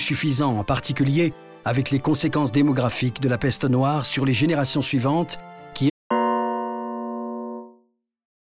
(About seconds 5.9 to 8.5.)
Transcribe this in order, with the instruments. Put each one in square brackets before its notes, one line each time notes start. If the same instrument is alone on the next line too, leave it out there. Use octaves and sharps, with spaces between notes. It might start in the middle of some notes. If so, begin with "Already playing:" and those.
[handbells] A#3 F#4 B4 D5 A#5 C6